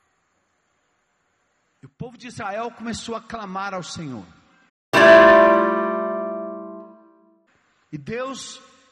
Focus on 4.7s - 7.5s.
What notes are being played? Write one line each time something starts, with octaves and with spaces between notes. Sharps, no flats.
G3 A3 E4 F4 D5